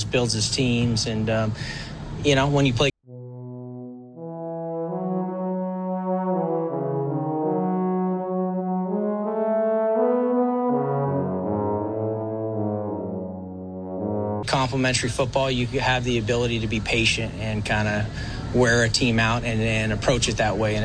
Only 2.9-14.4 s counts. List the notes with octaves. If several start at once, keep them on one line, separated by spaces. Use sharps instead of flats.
B2
E3
F#3
F#3
E3
C#3
D#3
F#3
F#3
F#3
G#3
A3
B3
B3
C#3
F#2
G#2
A2
A2
G#2
F#2
G#2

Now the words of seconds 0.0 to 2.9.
builds his teams, and um, you know, when you play